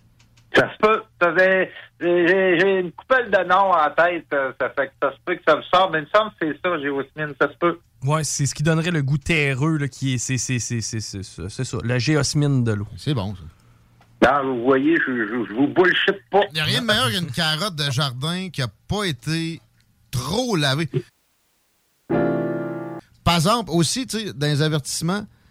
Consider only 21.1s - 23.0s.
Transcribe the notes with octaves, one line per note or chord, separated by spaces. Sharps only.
C3 E3 A3 D4 F4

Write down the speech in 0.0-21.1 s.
Ça se peut. J'ai une coupelle de noms en tête. euh, Ça fait que ça se peut que ça me sorte. Mais il me semble que c'est ça, géosmine. Ça se peut. Ouais, c'est ce qui donnerait le goût terreux, là, qui est. C'est c'est- c'est- c'est- c'est ça, c'est ça, la géosmine de l'eau. C'est bon, ça. Non, vous voyez, je, je, je vous bullshit pas. Il n'y a rien de meilleur qu'une carotte de jardin qui n'a pas été trop lavée.